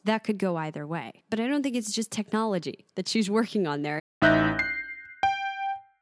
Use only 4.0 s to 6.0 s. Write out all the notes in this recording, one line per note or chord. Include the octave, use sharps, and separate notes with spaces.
A1 D#4 E5 F#6 G6 A#6
C7
G5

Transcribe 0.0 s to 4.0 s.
That could go either way. But I don't think it's just technology that she's working on there.